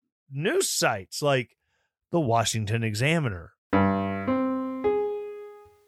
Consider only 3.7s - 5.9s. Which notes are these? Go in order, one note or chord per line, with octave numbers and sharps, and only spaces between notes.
G2
C4
G#4